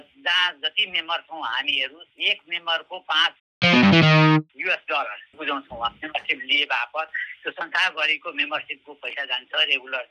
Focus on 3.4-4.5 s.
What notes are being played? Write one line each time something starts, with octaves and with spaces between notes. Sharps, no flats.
F3
B2
G2
E3
D#3